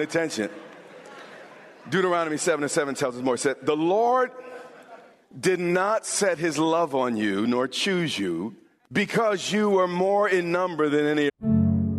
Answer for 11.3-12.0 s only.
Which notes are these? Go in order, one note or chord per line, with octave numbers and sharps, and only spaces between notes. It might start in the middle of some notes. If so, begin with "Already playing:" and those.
F#2 C#3 A3